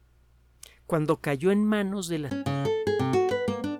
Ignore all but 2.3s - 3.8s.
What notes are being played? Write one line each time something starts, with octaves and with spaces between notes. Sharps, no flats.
C#4
C#3
A4
G#4
C3
F#4
B4
A#3
D4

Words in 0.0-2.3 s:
cuando cayó en manos de la